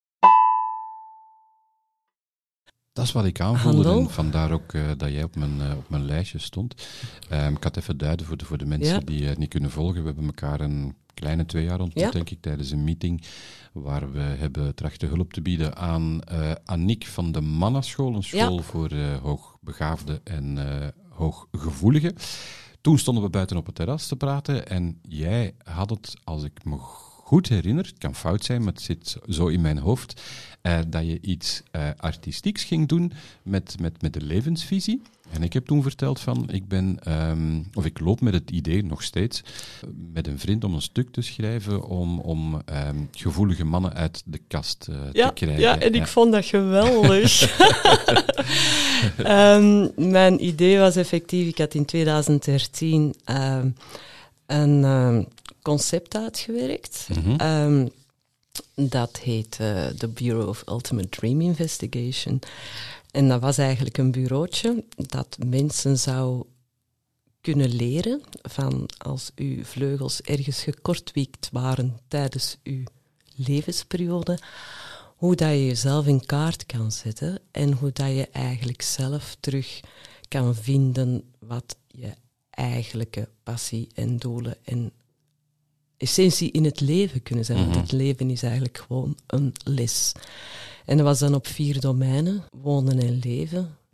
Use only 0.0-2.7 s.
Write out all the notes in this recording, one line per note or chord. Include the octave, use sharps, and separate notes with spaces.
A5 B5